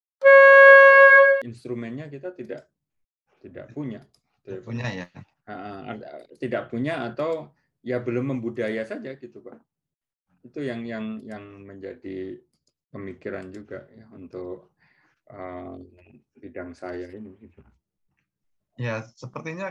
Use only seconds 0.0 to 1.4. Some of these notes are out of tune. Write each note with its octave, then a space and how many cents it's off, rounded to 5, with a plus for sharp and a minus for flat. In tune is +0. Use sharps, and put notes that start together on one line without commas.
C#5 -20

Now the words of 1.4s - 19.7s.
instrumennya kita tidak tidak punya. Ya, Pak. punya ya. Tidak punya atau ya belum membudaya saja gitu pak itu yang yang yang menjadi pemikiran juga ya untuk eh, bidang saya ini gitu. Ya, sepertinya